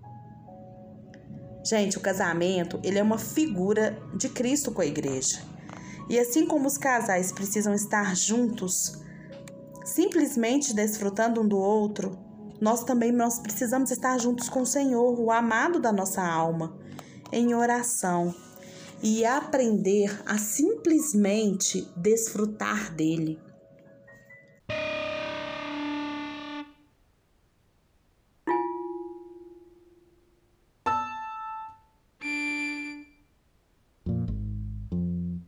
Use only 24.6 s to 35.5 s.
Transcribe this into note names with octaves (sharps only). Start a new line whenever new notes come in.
D4 D#5
E4 F4 G#5
A5 E6
D4 D7
F2 A#2
G#1
F2